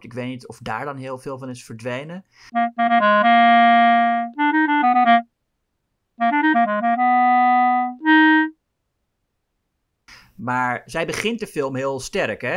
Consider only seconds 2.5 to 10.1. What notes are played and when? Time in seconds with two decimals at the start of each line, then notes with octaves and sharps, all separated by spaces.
2.55 A#3
2.78 A#3
2.89 A#3
3.00 G#3
3.23 A#3
4.37 D4
4.52 D#4
4.67 D4
4.83 B3
4.95 B3
5.05 A#3
6.20 A#3
6.31 D4
6.42 D#4
6.54 A#3
6.66 G#3
6.81 A#3
6.96 B3
8.03 D#4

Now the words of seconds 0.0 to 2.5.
Ik weet niet of daar dan heel veel van is verdwenen.